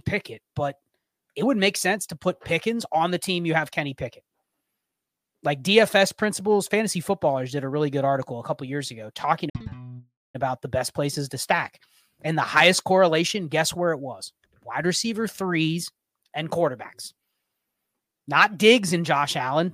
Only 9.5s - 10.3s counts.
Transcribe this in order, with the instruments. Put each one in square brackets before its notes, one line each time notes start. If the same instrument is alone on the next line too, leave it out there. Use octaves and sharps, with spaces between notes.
[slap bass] A#2
A3
F#2
B2